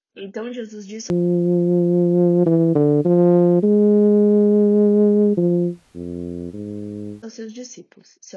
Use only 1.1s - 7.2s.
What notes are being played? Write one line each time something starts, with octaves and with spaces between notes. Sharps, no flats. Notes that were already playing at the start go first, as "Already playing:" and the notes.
Already playing: F3
E3
D3
F3
G#3
F3
F2
G#2